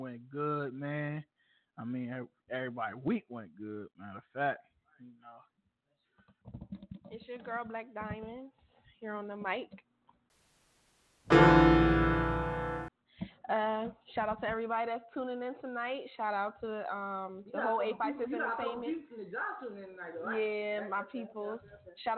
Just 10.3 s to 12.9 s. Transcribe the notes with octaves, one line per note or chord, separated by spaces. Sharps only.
A#1 D3 E3 F3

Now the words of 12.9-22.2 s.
Uh, shout out to everybody that's tuning in tonight. Shout out to um the whole 856 Entertainment. Yeah, my people. Shout